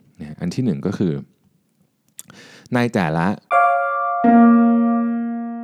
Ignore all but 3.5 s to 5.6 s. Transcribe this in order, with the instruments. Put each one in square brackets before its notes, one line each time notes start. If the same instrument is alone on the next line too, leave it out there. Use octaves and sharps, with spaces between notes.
[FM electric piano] C#5 F5 D6
[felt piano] A#3